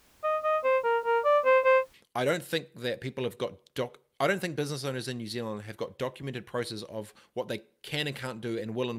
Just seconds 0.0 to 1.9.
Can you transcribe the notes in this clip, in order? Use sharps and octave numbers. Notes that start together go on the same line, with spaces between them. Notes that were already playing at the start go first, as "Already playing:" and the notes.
D#5
D#5
C5
A#4
A#4
D5
C5
C5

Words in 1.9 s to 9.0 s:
I don't think that people have got doc I don't think business owners in New Zealand have got documented process of what they can and can't do and will and